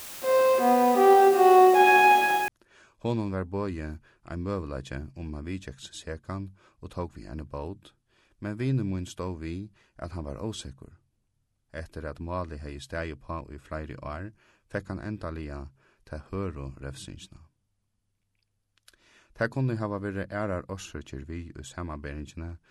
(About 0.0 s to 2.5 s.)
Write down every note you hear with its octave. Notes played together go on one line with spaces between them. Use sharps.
C5
B3
G4
F#4
G#5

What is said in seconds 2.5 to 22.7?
Honon var bøye ein møvleitje om ma vidjeks sekan og tåg vi henne båt, men vinu mun stå vi at han var åsekur. Etter at Mali hei stegi på i flere år, fekk han endalia til høru refsingsna. Det kunne hava vært ærar årsøkjer vi i samarbeidingene,